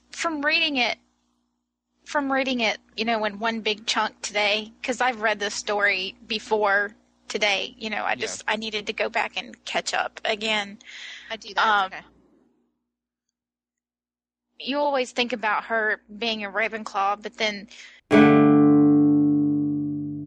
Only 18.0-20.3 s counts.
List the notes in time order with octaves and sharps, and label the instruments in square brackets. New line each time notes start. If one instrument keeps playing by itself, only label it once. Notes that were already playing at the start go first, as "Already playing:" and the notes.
[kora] G2 D3 A3